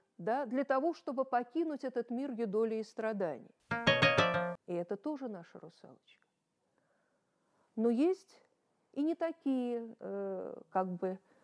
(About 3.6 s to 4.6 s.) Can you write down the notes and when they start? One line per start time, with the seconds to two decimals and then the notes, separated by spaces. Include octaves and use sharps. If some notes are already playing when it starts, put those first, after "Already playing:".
3.71 A#3
3.86 B2 C#5 D#5
4.02 A#3 C#5 D#5
4.17 F3 D5 E5
4.34 F3